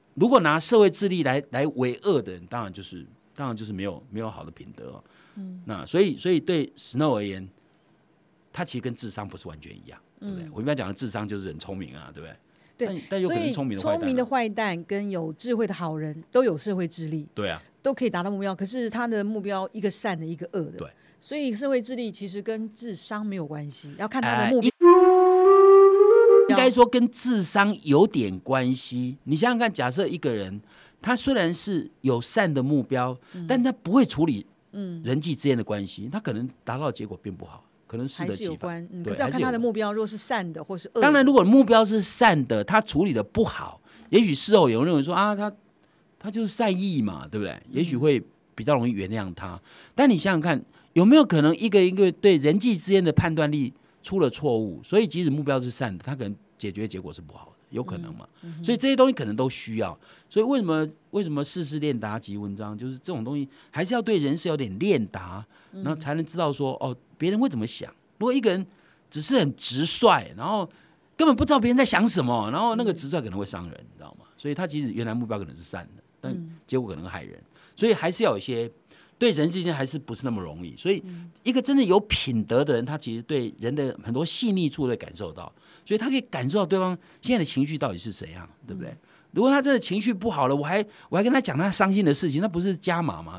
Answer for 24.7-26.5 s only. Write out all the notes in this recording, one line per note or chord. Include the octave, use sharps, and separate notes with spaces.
F4
F#4
G4
G4
G#4
A#4
G4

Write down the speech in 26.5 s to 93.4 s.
应该说跟智商有点关系。你想想看，假设一个人。他虽然是有善的目标，但他不会处理嗯人际之间的关系，他可能达到的结果并不好，可能适得其反。可是要看他的目标，如果是善的，或是恶。当然，如果目标是善的，他处理的不好，也许事后有人认为说啊，他他就是善意嘛，对不对？也许会比较容易原谅他。但你想想看，有没有可能一个一个对人际之间的判断力出了错误？所以即使目标是善的，他可能解决结果是不好的，有可能嘛？所以这些东西可能都需要。所以为什么为什么事事练达及文章，就是这种东西还是要对人是有点练达，然后才能知道说哦，别人会怎么想。如果一个人只是很直率，然后根本不知道别人在想什么，然后那个直率可能会伤人，你知道吗？所以他其实原来目标可能是善的，但结果可能害人。所以还是要有一些对人之间还是不是那么容易。所以一个真的有品德的人，他其实对人的很多细腻处会感受到，所以他可以感受到对方现在的情绪到底是怎样，对不对？如果他真的情绪不好了，我还我还跟他讲他伤心的事情，那不是加码吗？